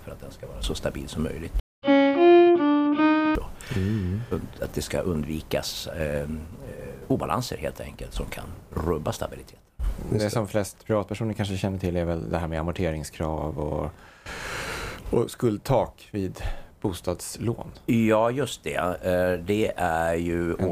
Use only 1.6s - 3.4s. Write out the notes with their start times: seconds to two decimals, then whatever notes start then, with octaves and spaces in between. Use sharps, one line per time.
1.85 C#4
2.18 F4
2.58 D4
2.95 D#4